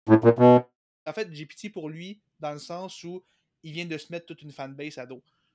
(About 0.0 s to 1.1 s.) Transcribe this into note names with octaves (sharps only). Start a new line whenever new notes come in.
A2
A#2
B2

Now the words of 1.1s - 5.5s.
En fait, j'ai pitié pour lui dans le sens où il vient de se mettre toute une fanbase à dos.